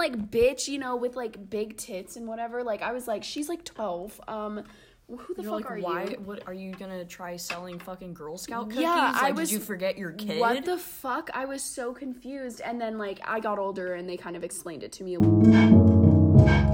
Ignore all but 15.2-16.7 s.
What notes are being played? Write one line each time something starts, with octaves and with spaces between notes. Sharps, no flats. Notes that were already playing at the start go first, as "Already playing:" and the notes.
Already playing: G#2 E3
A3
F#2
D#3
C#2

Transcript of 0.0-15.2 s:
like bitch you know with like big tits and whatever like I was like she's like 12 um who the You're fuck like, are why? you What are you gonna try selling fucking Girl Scout cookies? Yeah, like, I was- Did you forget your kid? What the fuck? I was so confused. And then like I got older and they kind of explained it to me a